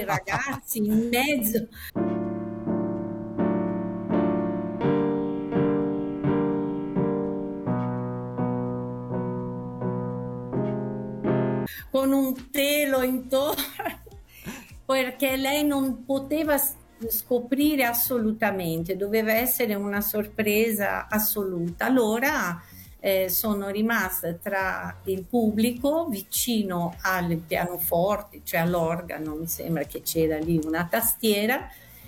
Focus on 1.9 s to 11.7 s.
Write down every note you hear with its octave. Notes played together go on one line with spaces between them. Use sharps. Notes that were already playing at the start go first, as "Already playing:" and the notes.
A2 F#3 A3 D4 F4
A2 F#3 A3 D4 F4
A2 F#3 A3 D4 F4
A2 F#3 A3 D4 F4
D3 G3 A#3
D3 G3 A#3
D3 G3 A#3
D3 G3 A#3
B2 F#3 B3
B2 F#3 B3
B2 F#3 B3
B2 F#3 B3
C3 F3 G#3
C3 F3 G#3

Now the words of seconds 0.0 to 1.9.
ragazzi in mezzo